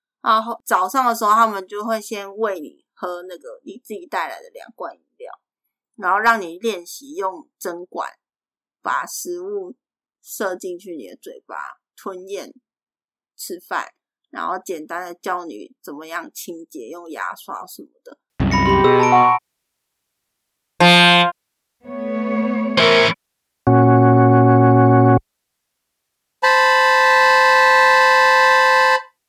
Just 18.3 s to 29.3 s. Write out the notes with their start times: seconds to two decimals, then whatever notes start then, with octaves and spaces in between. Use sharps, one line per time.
18.40 C2 F#2
18.51 B5 A#6 C#7
18.66 G4 B5 C6
18.84 B2 G#4 E6
19.00 A5 A#5 D7
19.12 F#5 C#6
20.80 F3
21.84 A3 B3 C#5
22.78 E3 C#4 A#4 C5 E5
23.67 A#2 C#4 F#4
26.43 C5 A5 B5